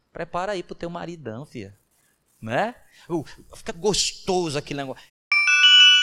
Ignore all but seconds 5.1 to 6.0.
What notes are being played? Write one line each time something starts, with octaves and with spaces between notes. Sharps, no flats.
D6 D7
F#6 E7
D6 F#7
F#6 E7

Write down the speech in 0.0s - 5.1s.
Prepara aí pro teu maridão, filha. Né? Uh, fica gostoso aquele negócio.